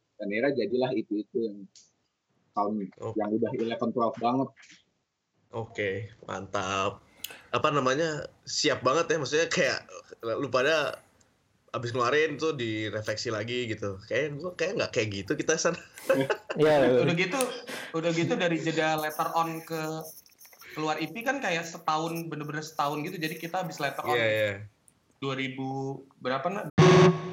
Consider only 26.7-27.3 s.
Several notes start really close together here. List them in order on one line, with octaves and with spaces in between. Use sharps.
D#3 F#4 F3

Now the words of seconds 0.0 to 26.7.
Dan akhirnya jadilah itu itu yang sound Oh. yang udah 11 12 banget. Oke, mantap. Apa namanya? Siap banget ya maksudnya kayak lu pada abis ngeluarin tuh direfleksi lagi gitu. Kayak gua kayak nggak kayak gitu kita san. Iya, Udah gitu, udah gitu dari jeda letter on ke keluar EP kan kayak setahun bener-bener setahun gitu. Jadi kita habis letter on Iya iya. 2000 berapa nak?